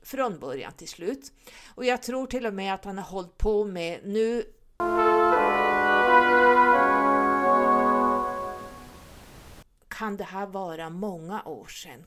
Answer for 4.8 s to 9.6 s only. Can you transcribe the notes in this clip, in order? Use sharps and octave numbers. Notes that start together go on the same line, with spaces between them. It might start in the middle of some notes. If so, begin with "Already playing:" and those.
Already playing: A3 F4
A4
G#3 D4 F#4 B4
B3 F4
G#3 C#4 F#4 C#5
G#3 B3 F#4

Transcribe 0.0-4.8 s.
från början till slut. Och jag tror till och med att han har hållit på med, nu